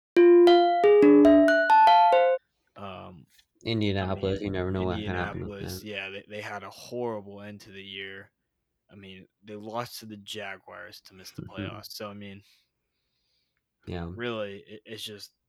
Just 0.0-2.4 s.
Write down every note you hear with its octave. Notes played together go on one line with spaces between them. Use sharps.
F4
F5
G#4
D4
E5
F#6
A5
F5
C5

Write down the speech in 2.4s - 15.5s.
Um, Indianapolis, mean, you never know what yeah, they, they had a horrible end to the year. I mean, they lost to the Jaguars to miss the Mhm. playoffs. So I mean, Yeah, really, it, it's just